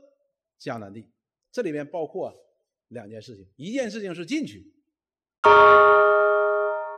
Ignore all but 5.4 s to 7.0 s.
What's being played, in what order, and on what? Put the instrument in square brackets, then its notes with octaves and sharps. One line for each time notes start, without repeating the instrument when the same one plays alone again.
[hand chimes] G#4 D#5 A#5 C#6 D#6 F6